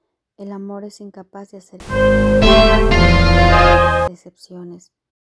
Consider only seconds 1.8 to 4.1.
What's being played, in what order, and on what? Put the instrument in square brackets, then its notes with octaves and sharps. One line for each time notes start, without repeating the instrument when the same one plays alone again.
[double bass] G#1 [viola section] C5
[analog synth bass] D1 [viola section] A3 G4 C6 [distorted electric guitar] E5
[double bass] E2 [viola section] F3 [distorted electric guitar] F4
[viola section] C5 D#5 G#5